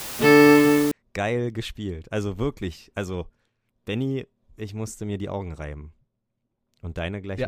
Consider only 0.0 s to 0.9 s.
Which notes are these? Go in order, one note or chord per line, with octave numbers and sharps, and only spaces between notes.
D3 A4